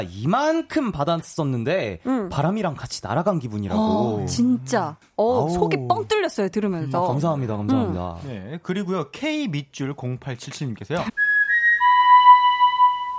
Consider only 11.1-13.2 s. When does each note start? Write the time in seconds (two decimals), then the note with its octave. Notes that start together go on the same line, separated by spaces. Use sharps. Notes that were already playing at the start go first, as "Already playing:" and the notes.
11.17 G#6
11.40 G#6
11.49 A#6
11.80 B5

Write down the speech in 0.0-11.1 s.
이만큼 받았었는데 음. 바람이랑 같이 날아간 기분이라고. 어, 진짜. 어. 속이 뻥 뚫렸어요, 들으면서. 아, 감사합니다, 감사합니다. 네, 그리고요, K 밑줄 0877님께서요.